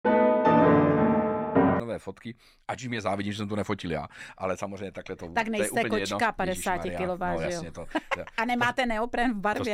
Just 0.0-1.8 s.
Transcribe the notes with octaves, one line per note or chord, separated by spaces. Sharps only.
A3 B3 D#4 B4 A5
A#2 E3 D4 D#5 A5
F#2 A#2 D3 E3
D#2 A3
C#2 F#2 C3 G3 A#3